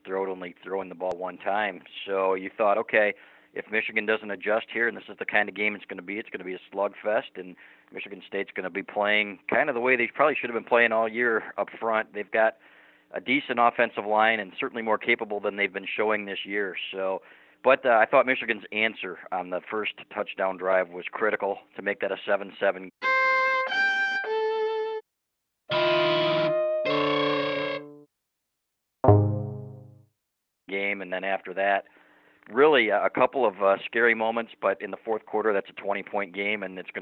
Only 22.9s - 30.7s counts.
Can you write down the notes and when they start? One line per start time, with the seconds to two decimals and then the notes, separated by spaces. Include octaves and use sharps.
23.02 C5
23.70 G5
24.27 A4
25.72 D#3 E4 F4 D#5
26.86 D3 C5 C#5
29.04 G#2 C3